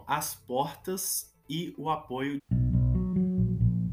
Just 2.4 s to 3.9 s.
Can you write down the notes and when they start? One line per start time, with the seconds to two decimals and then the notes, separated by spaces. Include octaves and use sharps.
2.51 B1
2.73 B1
2.95 F#3
3.16 F#3
3.38 A#1
3.61 A#1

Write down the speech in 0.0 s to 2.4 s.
as portas e o apoio